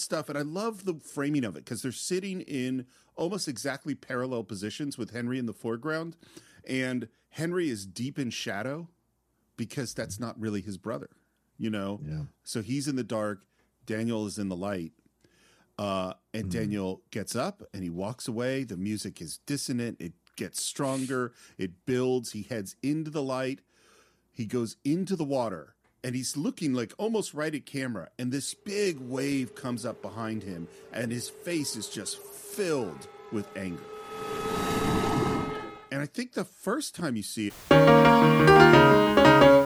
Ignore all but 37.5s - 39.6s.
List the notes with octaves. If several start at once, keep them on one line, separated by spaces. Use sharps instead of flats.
D#3 C#4
A#3
A#3
D#3
D#3
G4
A#3 F4
C#3 D#4
G#3
G#3
C#4
C#3 D#4
C#3 C#4